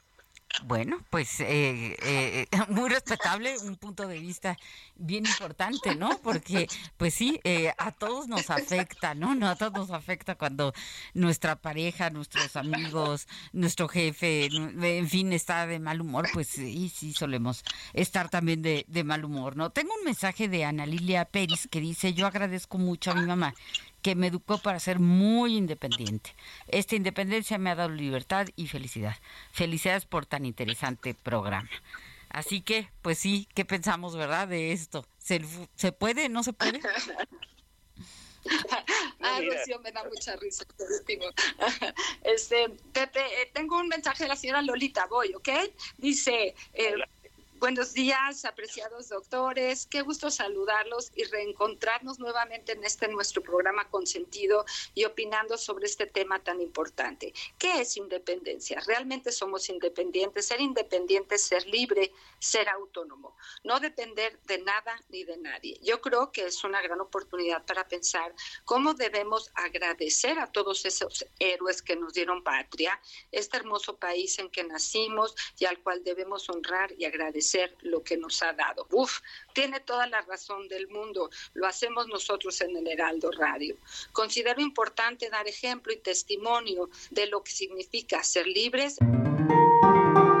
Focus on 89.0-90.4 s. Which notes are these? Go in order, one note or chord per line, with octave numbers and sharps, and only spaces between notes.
A#2
C3
D3
D#3
F3 A#4
G3 G4
F3
D#3
F3 G4